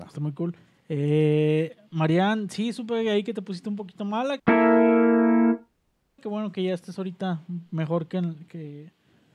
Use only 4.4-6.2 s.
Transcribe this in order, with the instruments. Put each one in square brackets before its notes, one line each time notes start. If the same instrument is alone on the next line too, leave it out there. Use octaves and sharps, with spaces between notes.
[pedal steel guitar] A#3 E4 A4 A#4 E5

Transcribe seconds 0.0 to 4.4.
Está muy cool. Eh, Marian, sí, supe ahí que te pusiste un poquito mala.